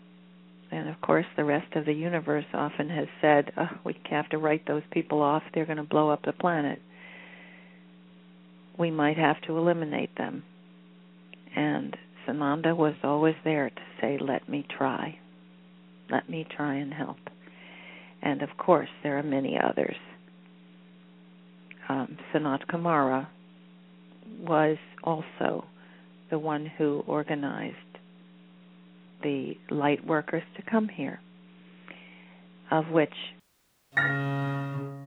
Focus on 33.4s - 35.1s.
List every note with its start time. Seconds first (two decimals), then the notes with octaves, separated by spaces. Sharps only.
33.97 C#3 F6 A#6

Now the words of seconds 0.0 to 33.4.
And of course, the rest of the universe often has said, oh, we have to write those people off, they're going to blow up the planet. We might have to eliminate them. And Sananda was always there to say, let me try. Let me try and help. And of course, there are many others. Um, Sanat Kumara was also the one who organized the light workers to come here, of which